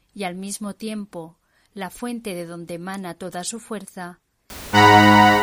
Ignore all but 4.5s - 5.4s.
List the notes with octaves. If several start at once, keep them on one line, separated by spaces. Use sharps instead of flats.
G#2 F#5 A#5 B5